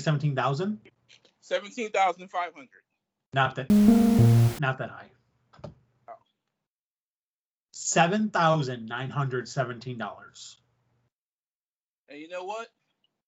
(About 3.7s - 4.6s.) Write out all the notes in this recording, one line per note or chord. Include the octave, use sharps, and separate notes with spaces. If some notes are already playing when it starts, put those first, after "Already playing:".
Already playing: G#3
A#3
A#2